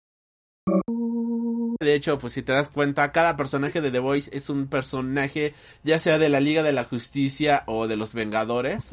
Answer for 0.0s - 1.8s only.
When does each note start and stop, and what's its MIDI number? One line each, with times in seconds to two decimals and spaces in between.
0.67 0.81 54
0.67 0.81 55
0.67 0.81 64
0.67 0.81 73
0.67 0.81 74
0.88 1.76 58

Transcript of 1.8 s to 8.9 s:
De hecho, pues si te das cuenta, cada personaje de The Voice es un personaje, ya sea de la Liga de la Justicia o de los Vengadores.